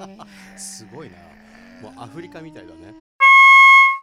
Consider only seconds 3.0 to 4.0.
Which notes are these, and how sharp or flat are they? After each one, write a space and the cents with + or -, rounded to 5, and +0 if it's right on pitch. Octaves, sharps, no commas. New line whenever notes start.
C#6 -40